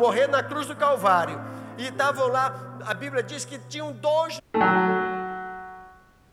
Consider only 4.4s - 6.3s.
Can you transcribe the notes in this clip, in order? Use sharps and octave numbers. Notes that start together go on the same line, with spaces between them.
A3
F#3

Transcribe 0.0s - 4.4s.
morrer na cruz do Calvário. E estavam lá, a Bíblia diz que tinham dois